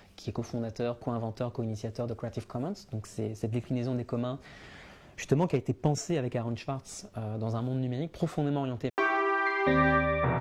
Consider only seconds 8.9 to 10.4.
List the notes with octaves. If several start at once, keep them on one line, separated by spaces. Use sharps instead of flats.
E4 G4 C#6
C7
D#2 C4 D5 A#6
F1 E2 B2